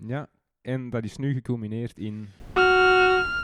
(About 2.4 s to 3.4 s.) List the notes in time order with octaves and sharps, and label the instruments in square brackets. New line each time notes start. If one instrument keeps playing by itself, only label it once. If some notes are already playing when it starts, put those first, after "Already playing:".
[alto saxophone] F#4 [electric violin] F6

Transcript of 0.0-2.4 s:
Ja, en dat is nu geculmineerd in...